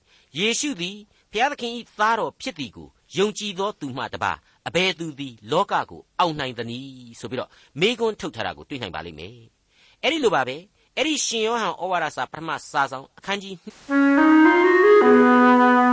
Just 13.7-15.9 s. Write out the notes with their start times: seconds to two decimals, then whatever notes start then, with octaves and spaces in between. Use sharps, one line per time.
13.88 C#4
14.17 D#4
14.45 F4
14.63 F#4
14.83 G#4
15.01 B3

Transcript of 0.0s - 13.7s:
ယေရှုသည်ဖျားသခင်၏သားတော်ဖြစ်သည်ကိုယုံကြည်သောသူမှတပါအဘယ်သူသည်လောကကိုအောင်နိုင်သနည်းဆိုပြီးတော့မေခွန်းထုတ်ထားတာကိုတွေ့နိုင်ပါလိမ့်မယ်အဲ့ဒီလိုပါပဲအဲ့ဒီရှင်ယောဟန်ဩဝါဒစာပထမစာဆောင်အခန်းကြီး